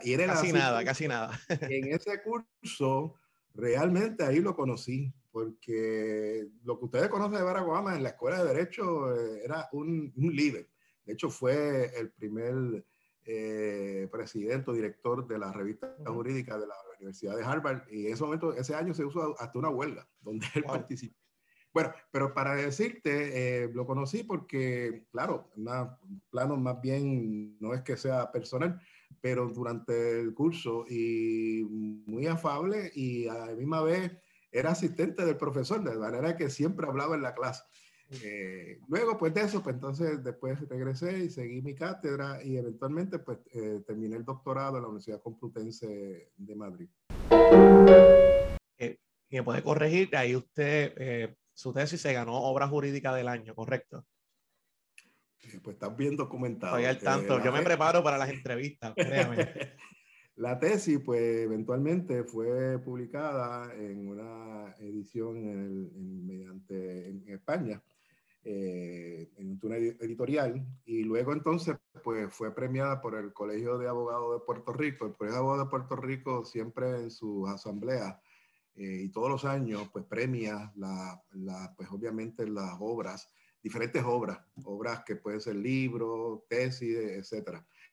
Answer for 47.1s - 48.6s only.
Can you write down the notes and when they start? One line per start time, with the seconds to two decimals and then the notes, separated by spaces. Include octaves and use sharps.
47.31 E4 A#4 E5
47.51 F#3 G3 F#4 G4 A#4
47.87 C#5